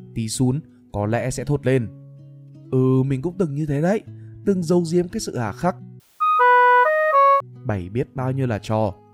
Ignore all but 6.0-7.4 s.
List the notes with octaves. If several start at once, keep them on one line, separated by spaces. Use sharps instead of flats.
D#6
B4
D#5
C#5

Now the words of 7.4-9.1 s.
bày biết bao nhiêu là trò,